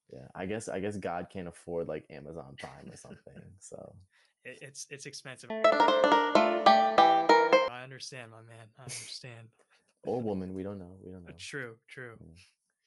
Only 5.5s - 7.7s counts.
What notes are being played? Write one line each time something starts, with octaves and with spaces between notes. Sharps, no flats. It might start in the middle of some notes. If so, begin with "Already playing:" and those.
Already playing: A3
E5
D4
A#4
C5
D4
A#4
A3 F4
A3 G4
E3 G4
E3 A#4
C5